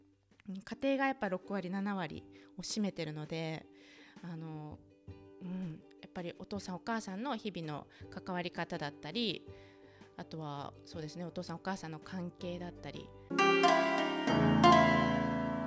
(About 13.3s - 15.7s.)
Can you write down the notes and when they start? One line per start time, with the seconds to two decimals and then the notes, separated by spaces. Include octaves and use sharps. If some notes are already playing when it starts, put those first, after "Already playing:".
Already playing: F3 G#3 C#4
13.39 G4
13.63 F4
13.68 E4
13.98 D#4
14.27 E2 C#3 E3 A3 D#4
14.64 F4
14.72 E4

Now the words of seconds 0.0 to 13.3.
家庭がやっぱ6割7割 を占めてるのであの、うん、やっぱりお父さんお母さんの日々の関わり方だったりあとはそうですねお父さんお母さんの関係だったり